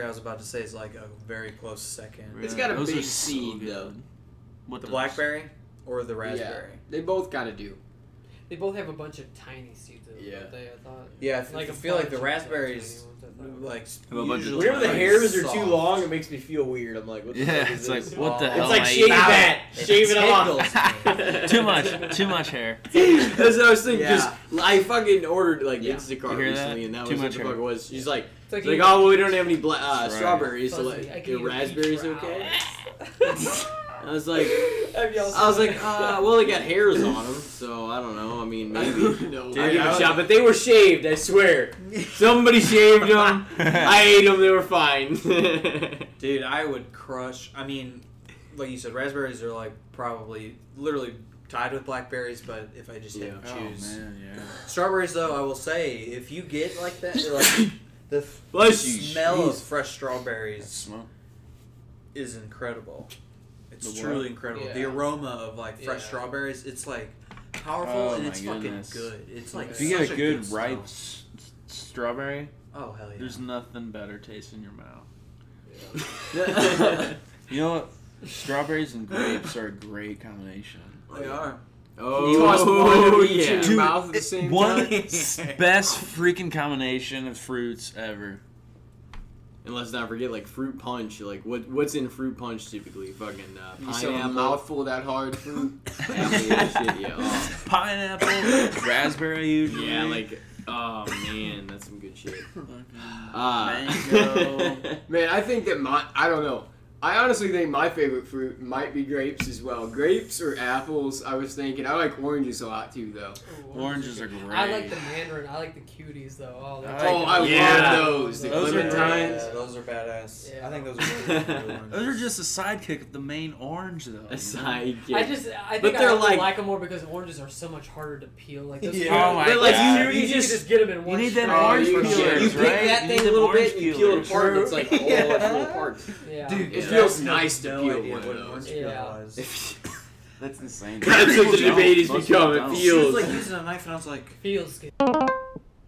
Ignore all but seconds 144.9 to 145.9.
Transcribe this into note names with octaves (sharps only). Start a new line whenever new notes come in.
C#4
B3
D#4
C4
C5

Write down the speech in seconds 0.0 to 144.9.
I was about to say is like a very close second. It's got a Those big are so seed, though. What The those? blackberry or the raspberry. Yeah, they both gotta do. They both have a bunch of tiny seeds in. Yeah. They, I thought. Yeah, I f- Like I feel like the raspberries, ones, like Have a bunch Whenever the like hairs are too long, it makes me feel weird. I'm like, what the Yeah, fuck is it's like this? what the It's hell? It's like am shave that, It shave it off. too much, too much hair. That's what I was thinking. Yeah. Just I fucking ordered like Yeah. Instacart You that? recently, and that Too was what the hair. fuck it was. She's like, It's like, it's like, oh, well, we don't have any bla- uh, right. strawberries, so like, I can your eat a raspberries okay? Brown. I was like, Have y'all I was like, that? uh, well, they got hairs on them, so I don't know. I mean, maybe. no, I give I a was- shot, but they were shaved. I swear, somebody shaved them. I ate them. They were fine. Dude, I would crush. I mean, like you said, raspberries are like probably literally tied with blackberries. But if I just had to Oh choose, man, yeah. strawberries though, I will say if you get like that, like the f- Bless you. smell of Jeez. fresh That strawberries is incredible. It's The what? truly incredible. The aroma of like fresh Yeah. strawberries, it's like powerful Oh and it's goodness. fucking good. It's like If you get such a good smell. ripe s- s- strawberry, Oh hell yeah! there's nothing better taste in your mouth. You know what? Strawberries and grapes are a great combination. they are. oh, Toss one of each in yeah. your Dude, mouth at the it- same one time. s- best freaking combination of fruits ever. And let's not forget, like fruit punch. Like what? What's in fruit punch typically? Fucking uh, You saw a pineapple. mouthful of that hard fruit. Yeah, shit, yeah. Oh. Pineapple, raspberry usually. Yeah, like, oh man, that's some good shit. Uh, Mango. Man, I think that my I don't know. I honestly think my favorite fruit might be grapes as well. Grapes or apples. I was thinking. I like oranges a lot too, though. Ooh, Oranges are great. I like the mandarin. I like the cuties though. Oh, they're oh, I Oh, I Yeah. love those. The Those are clementines. Yeah, those are badass. Yeah. I think those are really good ones. Those are just a sidekick of the main orange, though. you? A sidekick. I just I But think they're I like- like them more because oranges are so much harder to peel. Like those Yeah. cuties- Oh my They're like God. you, you you just just get them in one You one. need them strand. orange oh, you peelers, you pick right? that thing a little orange bit, you peel it apart, and it's like all Yeah. Oh, its little parts. Yeah. Dude, Yeah. Feels nice to no peel idea one what of orange those. peel Yeah. was. That's insane. That's what the Don't. debate has Most become. people It don't. She was feels. like using a knife, and I was like, Feels good.